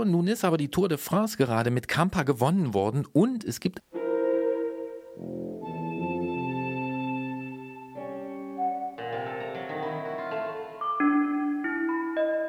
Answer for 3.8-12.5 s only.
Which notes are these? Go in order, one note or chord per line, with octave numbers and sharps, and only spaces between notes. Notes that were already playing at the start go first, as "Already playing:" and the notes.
E4 A#4 C5
F1
E2 A5
F2
C3
G3 C#4
F#5
A#2
C3
A4
A#5
F#3
D#3
E4
F#4
F4
A3
D6
D4
E4
B5
D#5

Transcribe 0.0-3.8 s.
Nun ist aber die Tour de France gerade mit Campa gewonnen worden und es gibt